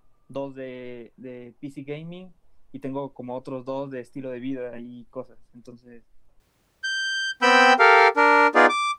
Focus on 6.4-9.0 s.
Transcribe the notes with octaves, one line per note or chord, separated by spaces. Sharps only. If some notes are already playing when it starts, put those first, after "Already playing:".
G6
B3 C4 G5 B5 E6 G6
G4 A4 A#4 F5
D4 A#4
B3 D#4 F4 G#4 D5
D6